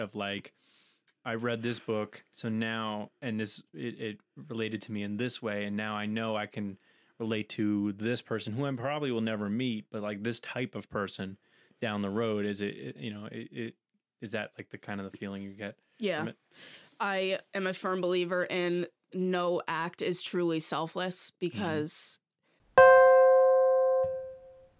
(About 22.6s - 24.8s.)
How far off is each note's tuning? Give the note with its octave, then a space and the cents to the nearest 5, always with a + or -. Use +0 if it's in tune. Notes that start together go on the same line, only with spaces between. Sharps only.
C5 +0 F#5 -35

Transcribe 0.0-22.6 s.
Of like, I read this book, so now, and this it, it related to me in this way, and now I know I can relate to this person who I probably will never meet, but like this type of person down the road. Is it, it you know, it, it is that like the kind of the feeling you get? Yeah. I am a firm believer in no act is truly selfless because